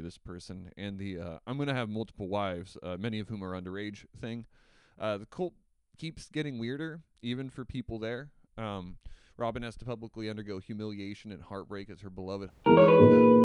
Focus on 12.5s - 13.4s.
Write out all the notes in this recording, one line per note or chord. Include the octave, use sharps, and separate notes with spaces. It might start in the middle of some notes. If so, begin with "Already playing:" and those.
E3 G#3 D#4 G#4 A#4
C#5
B4
A#2 A#3 D#4 G#4